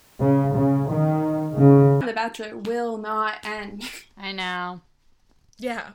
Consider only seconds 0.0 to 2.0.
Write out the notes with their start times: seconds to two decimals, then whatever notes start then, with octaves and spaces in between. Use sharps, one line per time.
0.20 C#3
0.55 C#3
0.89 D#3
1.57 C#3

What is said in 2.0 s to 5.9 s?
of The Bachelor will not end. I know. Yeah.